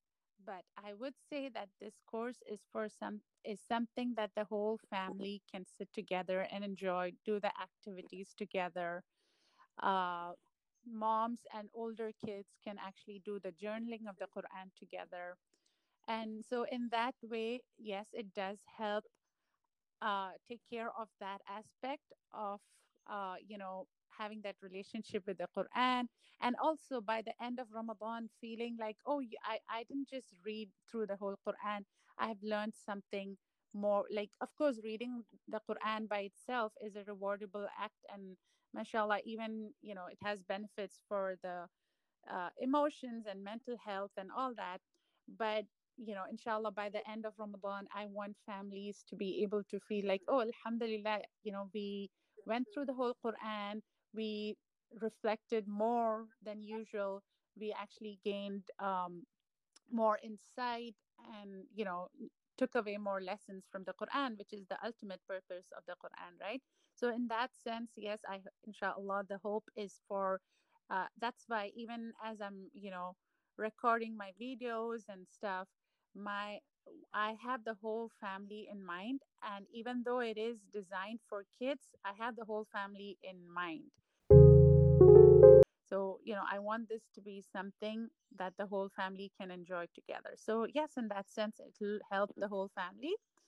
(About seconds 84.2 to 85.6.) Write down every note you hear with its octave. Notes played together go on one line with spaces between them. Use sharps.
E2 C#3 E3 G#4 C5
F#4
G#4
F#4 A4
G#4 C5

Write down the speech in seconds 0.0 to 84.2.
but I would say that this course is for some is something that the whole family can sit together and enjoy, do the activities together, uh, moms and older kids can actually do the journaling of the Quran together. And so, in that way, yes, it does help uh, take care of that aspect of, uh, you know, having that relationship with the Quran. And also by the end of Ramadan, feeling like, oh, I, I didn't just read through the whole Quran, I have learned something more. Like, of course, reading the Quran by itself is a rewardable act and mashallah even you know it has benefits for the uh, emotions and mental health and all that but you know inshallah by the end of ramadan i want families to be able to feel like oh alhamdulillah you know we went through the whole quran we reflected more than usual we actually gained um, more insight and you know took away more lessons from the Quran, which is the ultimate purpose of the Quran, right? So, in that sense, yes, I, inshallah, the hope is for uh, that's why even as I'm, you know, recording my videos and stuff, my I have the whole family in mind. And even though it is designed for kids, I have the whole family in mind.